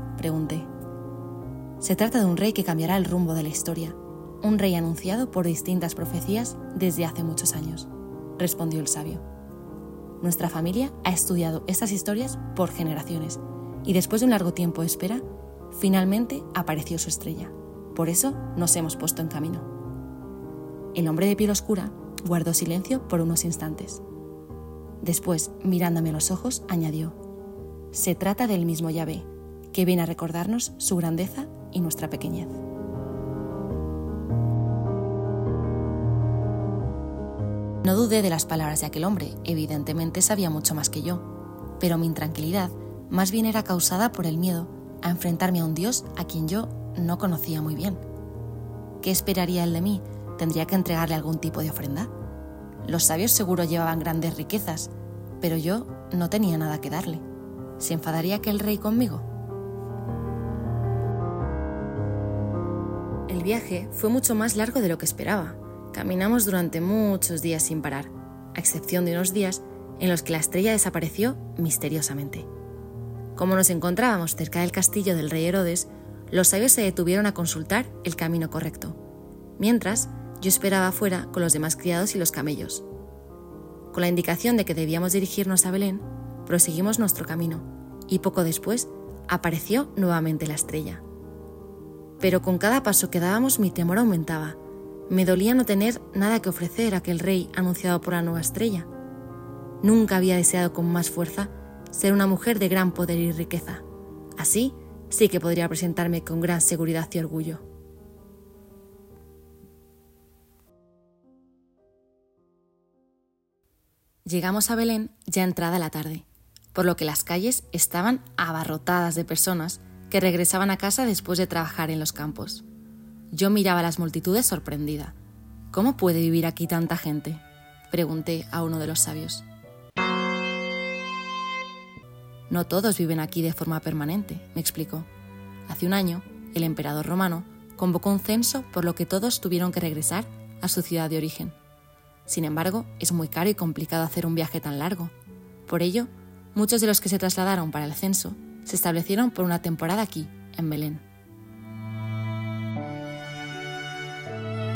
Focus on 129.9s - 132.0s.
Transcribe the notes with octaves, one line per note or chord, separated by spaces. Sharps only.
F#3 A#3 C5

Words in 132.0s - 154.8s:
No todos viven aquí de forma permanente, me explicó. Hace un año el emperador romano convocó un censo por lo que todos tuvieron que regresar a su ciudad de origen. Sin embargo, es muy caro y complicado hacer un viaje tan largo. Por ello, muchos de los que se trasladaron para el censo se establecieron por una temporada aquí, en Belén.